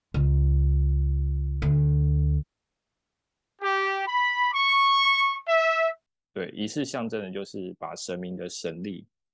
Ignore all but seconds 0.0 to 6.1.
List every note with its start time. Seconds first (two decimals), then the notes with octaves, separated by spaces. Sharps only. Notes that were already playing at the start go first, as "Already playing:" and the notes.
0.14 C#2
1.62 D2
3.62 G4
4.07 B5
4.53 C#6
5.48 E5